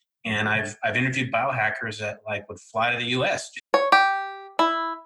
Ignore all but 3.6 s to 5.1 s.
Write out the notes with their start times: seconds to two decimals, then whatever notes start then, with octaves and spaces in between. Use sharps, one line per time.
3.74 C#5
3.92 G4
4.59 E4